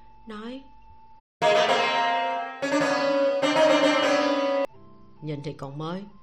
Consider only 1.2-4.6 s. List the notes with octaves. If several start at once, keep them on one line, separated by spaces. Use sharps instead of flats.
G#3 A#3
A3 B3
A#3 C4
C#4
D4
B3 C#4
C4 D4
C#4 D#4
C4 D4
C4 D4
B3 C#4